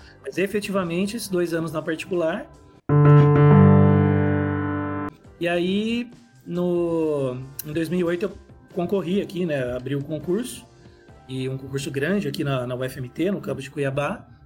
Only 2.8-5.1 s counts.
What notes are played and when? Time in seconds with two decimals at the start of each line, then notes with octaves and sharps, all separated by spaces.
2.89 D3
3.05 D3
3.20 D3
3.36 D3
3.51 G2